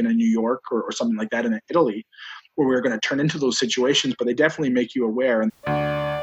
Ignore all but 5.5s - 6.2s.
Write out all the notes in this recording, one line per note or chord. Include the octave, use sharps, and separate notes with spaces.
D2 D5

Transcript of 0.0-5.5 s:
in New York or, or something like that in Italy where we're going to turn into those situations, but they definitely make you aware and